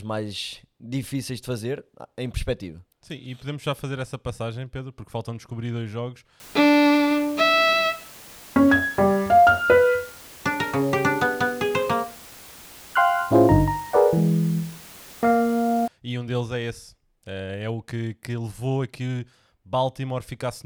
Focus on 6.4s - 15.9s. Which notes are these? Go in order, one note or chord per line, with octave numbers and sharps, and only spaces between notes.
D4
E5
C#4
G#6
G3
F5
F6
B4
D4
A#4
C#3
G4
D4
B3
B3
G#4
C5
A#3
F5 G5 C6 F6 F#6
A2 C#4 E4 F4 G#4 C5
G#1 G2 D3 D#4 A#5
A#5
G#4 A#4 B4 D5 F#5
E3 G#3
A#3 F5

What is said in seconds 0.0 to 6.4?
mais difíceis de fazer em perspectiva. Sim, e podemos já fazer essa passagem, Pedro, porque faltam descobrir dois jogos